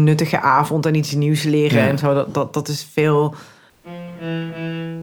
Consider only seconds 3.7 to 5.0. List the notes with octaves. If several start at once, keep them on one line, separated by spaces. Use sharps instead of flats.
F3
E3
E3